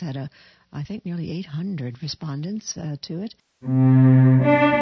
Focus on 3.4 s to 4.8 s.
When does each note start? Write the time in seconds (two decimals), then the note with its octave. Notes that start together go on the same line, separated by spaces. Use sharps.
3.64 C3
4.42 D4